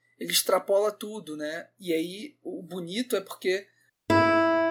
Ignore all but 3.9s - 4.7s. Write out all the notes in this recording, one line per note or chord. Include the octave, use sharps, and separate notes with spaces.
E4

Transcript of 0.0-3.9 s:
ele extrapola tudo, né? E aí o bonito é porque